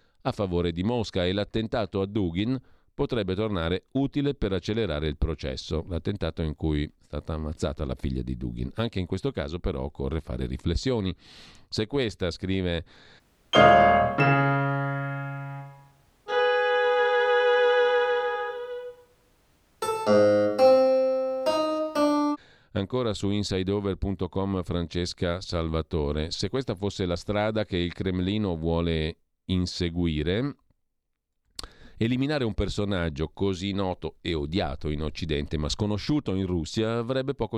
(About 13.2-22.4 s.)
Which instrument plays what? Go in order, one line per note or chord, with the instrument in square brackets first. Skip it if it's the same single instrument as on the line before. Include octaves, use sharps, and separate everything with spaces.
[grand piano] D#1 G#3 C#5 F5 D#6 G7
C#3 G#4 E7
[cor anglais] G#4 [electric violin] B4
[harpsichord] A4
G#2
C4
D#4
D4